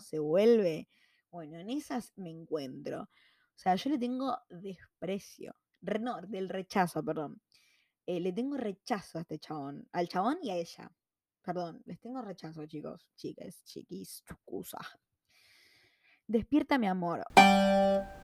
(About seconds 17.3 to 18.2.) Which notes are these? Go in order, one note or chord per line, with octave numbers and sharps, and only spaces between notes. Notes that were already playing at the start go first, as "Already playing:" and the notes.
G3 G5